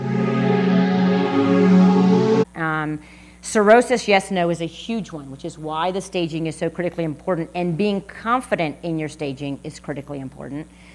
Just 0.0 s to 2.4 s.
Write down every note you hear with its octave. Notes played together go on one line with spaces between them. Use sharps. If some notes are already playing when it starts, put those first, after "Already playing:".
Already playing: C3 F#3 A3 G#4
A2 F#3 C#4
C3 F#3 A3 C#4 A4